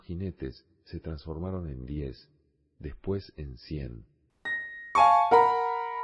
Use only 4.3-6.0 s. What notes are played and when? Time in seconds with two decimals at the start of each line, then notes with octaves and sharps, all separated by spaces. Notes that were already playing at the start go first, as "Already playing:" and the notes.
4.45 A#6
4.95 F5 G#5 A5 C#6
5.31 A#4 F#5 A#5 B5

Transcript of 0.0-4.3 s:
jinetes se transformaron en diez, después en cien,